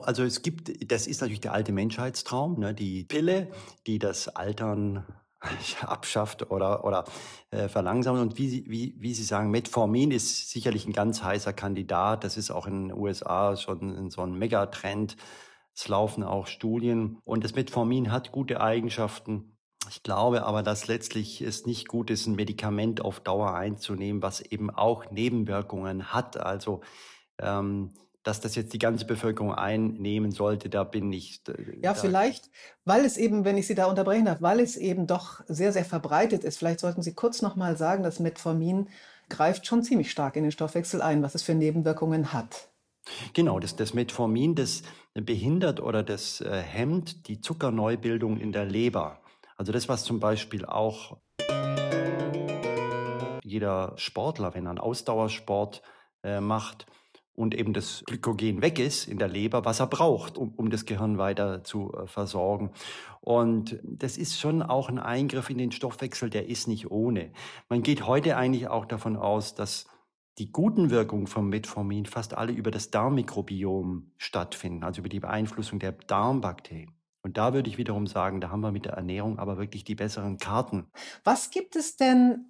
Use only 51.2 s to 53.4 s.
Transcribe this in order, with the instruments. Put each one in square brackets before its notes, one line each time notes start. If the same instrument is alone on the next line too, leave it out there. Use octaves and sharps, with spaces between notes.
[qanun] D5
C#3 D#5
C#3
C#3 D5
E3 C#5
F3
D3
F3
G#3 D#5
B2 A#4
B2 B4
B2
A#3
C3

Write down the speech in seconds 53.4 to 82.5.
jeder Sportler, wenn er einen Ausdauersport äh, macht, und eben das Glykogen weg ist in der Leber, was er braucht, um, um das Gehirn weiter zu äh, versorgen. Und das ist schon auch ein Eingriff in den Stoffwechsel, der ist nicht ohne. Man geht heute eigentlich auch davon aus, dass die guten Wirkungen vom Metformin fast alle über das Darmmikrobiom stattfinden, also über die Beeinflussung der Darmbakterien. Und da würde ich wiederum sagen, da haben wir mit der Ernährung aber wirklich die besseren Karten. Was gibt es denn